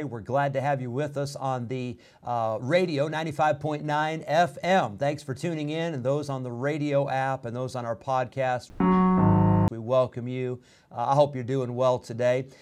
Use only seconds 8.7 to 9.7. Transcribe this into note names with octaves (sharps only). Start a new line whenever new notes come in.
F#3
G#1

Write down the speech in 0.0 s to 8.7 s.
We're glad to have you with us on the uh, radio 95.9 FM. Thanks for tuning in, and those on the radio app and those on our podcast,